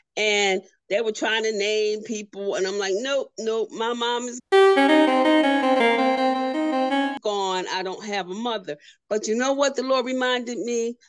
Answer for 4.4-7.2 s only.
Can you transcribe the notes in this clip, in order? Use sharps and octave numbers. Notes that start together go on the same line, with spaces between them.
G4
C#4
D#4
C4
D#4
C#4
C4
C4
A#3
C4
C4
C4
D#4
C4
C#4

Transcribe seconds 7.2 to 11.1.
gone. I don't have a mother. But you know what the Lord reminded me?